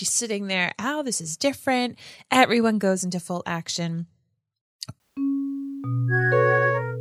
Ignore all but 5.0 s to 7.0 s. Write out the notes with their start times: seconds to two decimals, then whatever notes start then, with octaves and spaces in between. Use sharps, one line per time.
5.17 C#4
5.84 B2
6.09 F#4 G#6
6.31 A4 B4 C#5
6.71 A#4